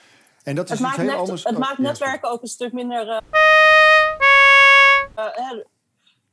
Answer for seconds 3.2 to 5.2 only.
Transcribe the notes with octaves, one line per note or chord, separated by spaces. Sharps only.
D#5
C#5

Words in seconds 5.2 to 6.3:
hè,